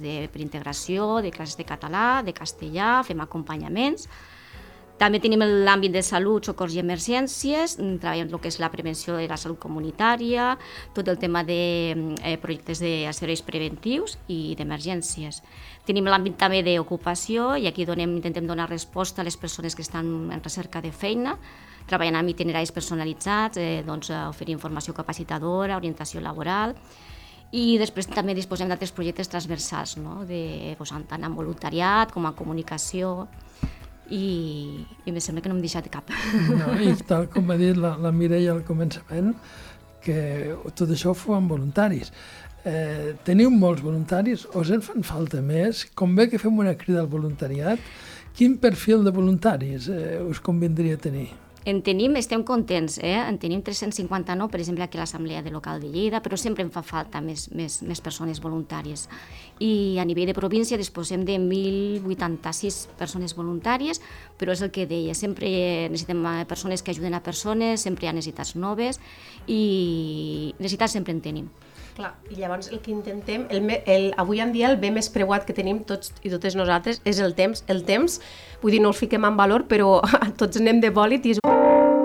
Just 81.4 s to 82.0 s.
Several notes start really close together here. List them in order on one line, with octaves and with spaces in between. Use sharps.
D4 C4 A#4